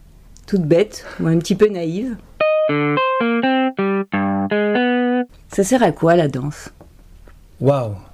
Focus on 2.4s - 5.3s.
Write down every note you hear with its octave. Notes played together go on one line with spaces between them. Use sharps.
D#5
D3
C5
A#3
C4
G3
G2
G#3
B3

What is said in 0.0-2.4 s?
toute bête, ou un petit peu naïve.